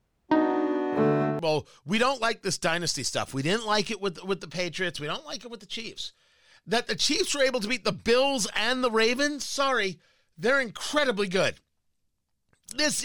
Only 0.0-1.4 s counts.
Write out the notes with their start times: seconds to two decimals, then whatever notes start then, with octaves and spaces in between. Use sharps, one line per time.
0.31 B3 D4 D#4 F#4
0.92 D3 A3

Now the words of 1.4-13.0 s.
Bowl, we don't like this dynasty stuff. We didn't like it with with the Patriots. We don't like it with the Chiefs. That the Chiefs were able to beat the Bills and the Ravens. Sorry, they're incredibly good. This